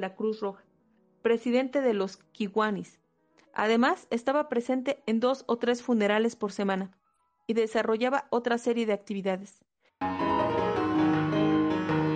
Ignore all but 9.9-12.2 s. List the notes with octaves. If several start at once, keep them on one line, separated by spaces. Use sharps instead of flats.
F#2 G#5
E3 G#3 B5
A#5
A#2 D#5
A#4
F#3 G#4
G#2 F#4
D#3 F#3
D#2
D#3 G#3
G#2
F#3
D#2 A#4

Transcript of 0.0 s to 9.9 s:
la Cruz Roja, presidente de los Kiwanis, Además, estaba presente en dos o tres funerales por semana y desarrollaba otra serie de actividades.